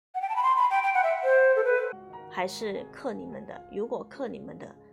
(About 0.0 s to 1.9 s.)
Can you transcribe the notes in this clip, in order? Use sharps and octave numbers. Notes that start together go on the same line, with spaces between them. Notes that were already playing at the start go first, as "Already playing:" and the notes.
F#5
G5
A5
B5
C6
B5
G5
G5
F#5
E5
C5
A4
B4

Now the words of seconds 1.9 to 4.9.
还是克你们的？如果克你们的，